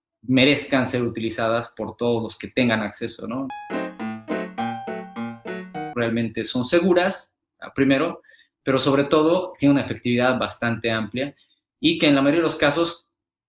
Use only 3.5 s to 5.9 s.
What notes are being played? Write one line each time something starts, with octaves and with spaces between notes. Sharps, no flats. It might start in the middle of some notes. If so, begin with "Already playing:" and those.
Already playing: G#5
F#3 A3 C4 D#4
A2
F#3 A3 C4 D#4
A#2 G5
F#3 A3
A#2
F#3 A3
D#3 F#5